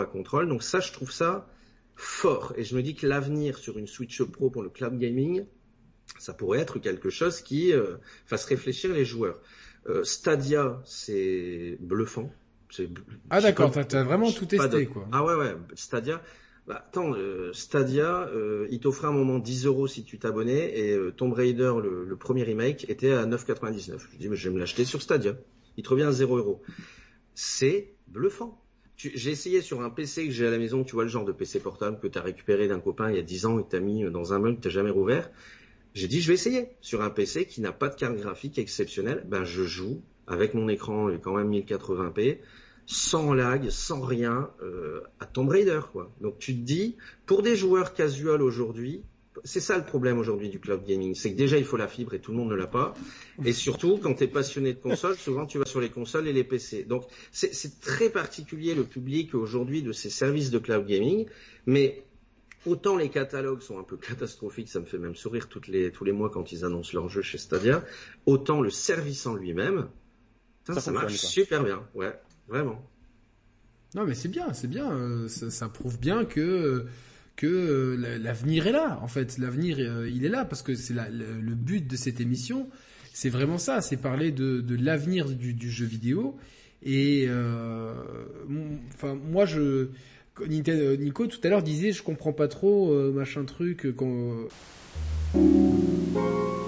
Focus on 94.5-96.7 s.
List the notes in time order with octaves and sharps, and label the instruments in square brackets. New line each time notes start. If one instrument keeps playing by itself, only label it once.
[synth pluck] D#2
G3 C#4 D#4 F4 F#4
A#2 F3
G#4 C5 F5 A#5 C6 C#6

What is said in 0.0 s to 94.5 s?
à contrôle. Donc ça, je trouve ça fort et je me dis que l'avenir sur une Switch Pro pour le cloud gaming, ça pourrait être quelque chose qui euh, fasse réfléchir les joueurs. Euh, Stadia, c'est bluffant. Ah d'accord, t'as vraiment tout testé quoi. Ah ouais ouais, Stadia. Bah, attends, euh, Stadia, euh, il t'offrait un moment 10 euros si tu t'abonnais et Tomb Raider, le, premier remake, était à 9,99. Je dis mais je vais me l'acheter sur Stadia. Il te revient à 0 euros. C'est bluffant. J'ai essayé sur un PC que j'ai à la maison, tu vois le genre de PC portable que tu as récupéré d'un copain il y a 10 ans et que tu as mis dans un meuble que tu jamais rouvert. J'ai dit, je vais essayer. Sur un PC qui n'a pas de carte graphique exceptionnelle, ben, je joue avec mon écran, quand même 1080p, sans lag, sans rien, euh, à Tomb Raider, quoi. Donc tu te dis, pour des joueurs casual aujourd'hui, c'est ça le problème aujourd'hui du cloud gaming, c'est que déjà il faut la fibre et tout le monde ne l'a pas. Et surtout, quand tu es passionné de console, souvent tu vas sur les consoles et les PC. Donc c'est très particulier le public aujourd'hui de ces services de cloud gaming, mais Autant les catalogues sont un peu catastrophiques, ça me fait même sourire toutes les, tous les mois quand ils annoncent leur jeu chez Stadia. Autant le service en lui-même, ça, marche super bien, ouais, vraiment. Non mais c'est bien, c'est bien, euh, ça, prouve bien que que euh, l'avenir est là. En fait, l'avenir euh, il est là parce que c'est le, le, but de cette émission, c'est vraiment ça, c'est parler de, de l'avenir du, du, jeu vidéo. Et enfin moi je euh, Nico tout à l'heure disait je comprends pas trop euh, machin truc euh, quand